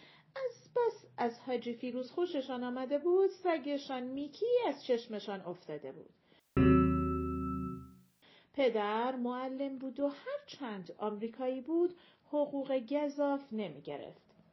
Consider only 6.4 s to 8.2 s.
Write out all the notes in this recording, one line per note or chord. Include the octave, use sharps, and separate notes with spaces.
D#2 C3 F#3 E6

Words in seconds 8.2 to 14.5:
پدر معلم بود و هر چند آمریکایی بود حقوق گذاف نمی گرفت.